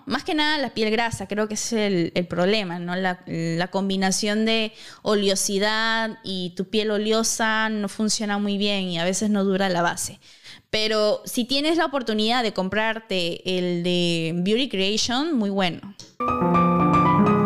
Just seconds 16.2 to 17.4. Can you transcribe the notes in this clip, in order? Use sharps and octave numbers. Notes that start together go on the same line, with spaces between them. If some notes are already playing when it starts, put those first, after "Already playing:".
Already playing: B3 D6
D#6
F3
D6
D3 D6
D6
B5
G#3
D#6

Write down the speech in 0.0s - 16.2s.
Más que nada la piel grasa, creo que es el, problema, ¿no? La, combinación de oleosidad y tu piel oleosa no funciona muy bien y a veces no dura la base. Pero si tienes la oportunidad de comprarte el de Beauty Creation, muy bueno.